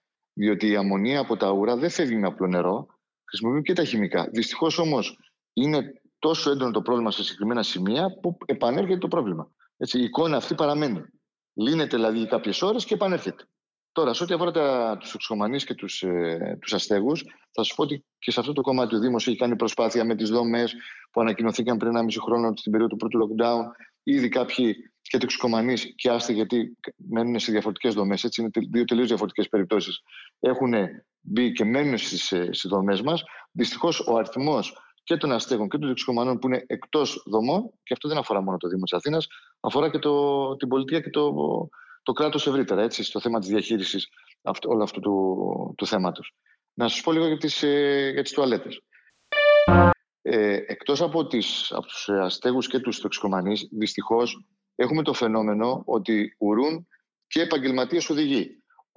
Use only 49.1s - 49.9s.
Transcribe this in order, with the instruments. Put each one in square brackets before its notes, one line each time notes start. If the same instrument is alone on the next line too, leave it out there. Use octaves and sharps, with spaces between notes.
[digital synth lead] D5
[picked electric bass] F#2 [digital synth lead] F3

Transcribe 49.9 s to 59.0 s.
Ε, εκτός από, τις, από τους αστέγους και τους τοξικομανείς, δυστυχώς έχουμε το φαινόμενο ότι ουρούν και επαγγελματίες οδηγοί,